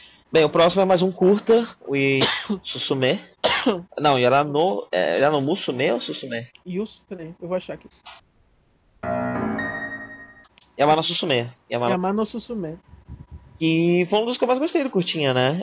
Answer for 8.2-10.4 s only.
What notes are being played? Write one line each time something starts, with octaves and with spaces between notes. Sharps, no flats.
B1
A1
A#6